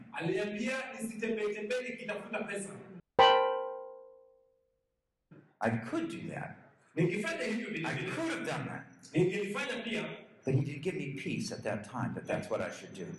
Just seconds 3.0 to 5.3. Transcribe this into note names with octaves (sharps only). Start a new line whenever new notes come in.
A#4 C5 G5 A5 B5